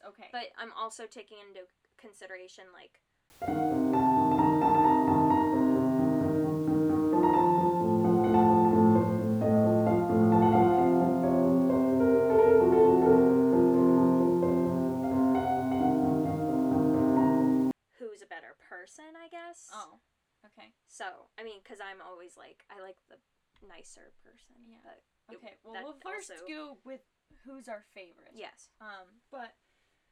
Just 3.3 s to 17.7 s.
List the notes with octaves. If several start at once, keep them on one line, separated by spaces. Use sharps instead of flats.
F5
D#3 F#5
C3
C3 A5
D#3
A5
D#3 A#5
D#3 A5
A5
C3 A#5
D#3 A5
D#3 A#5
C3
C3
D#3
D#3
D#3
D#3
D#3
F3 A5
A#5
F3 A5
F3
A2
F3 F#5
A2 F#5
A5
F3
A5
A2
A2 C5
A2
A2 D#5
F3
F3 F5
A2
F3 A5
F#5
F3 F5
F#5
C3 F5
F3
C3 C#5
C3
C3 C5
C3
A#4
C3
A4
C3 A#4
A4
F3 F#4
A4
C3 F#4
A4
C3 A#4
C3
F3
C3
F3
F3
C3 C5
C3
C3
F5
C3
C3 F#5
C3
F#5
D#3 F5
D#3
D#3 F5
C3
D#3
C3
D#3 A#5
C3